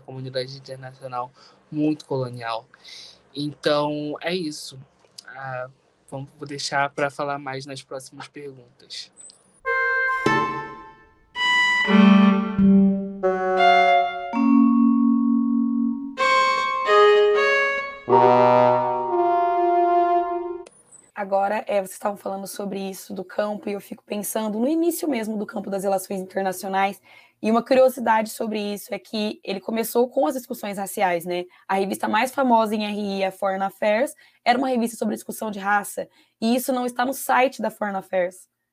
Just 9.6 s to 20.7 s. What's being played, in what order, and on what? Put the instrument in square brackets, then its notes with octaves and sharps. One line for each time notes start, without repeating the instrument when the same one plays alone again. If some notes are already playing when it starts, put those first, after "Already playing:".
[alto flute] A#4 [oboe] C5
[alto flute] C6
[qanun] A4 [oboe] A5
[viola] B5
G3 A3
[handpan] G3
[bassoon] F#3
[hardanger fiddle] F5
[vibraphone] A#3 C#4
[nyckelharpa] C5 C#6
G#4 D#5
C#5
[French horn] B2 [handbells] F#4 G4 A#5
[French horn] F4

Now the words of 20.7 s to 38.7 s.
Agora, é, vocês estavam falando sobre isso do campo, e eu fico pensando no início mesmo do campo das relações internacionais, e uma curiosidade sobre isso é que ele começou com as discussões raciais, né? A revista mais famosa em RI, a Foreign Affairs, era uma revista sobre discussão de raça, e isso não está no site da Foreign Affairs.